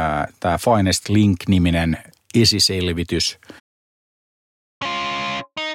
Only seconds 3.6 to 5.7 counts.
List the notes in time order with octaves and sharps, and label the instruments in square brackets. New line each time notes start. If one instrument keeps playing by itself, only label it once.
[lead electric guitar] C#4 F4
D#4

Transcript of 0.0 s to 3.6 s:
tämä Finest Link-niminen esiselvitys,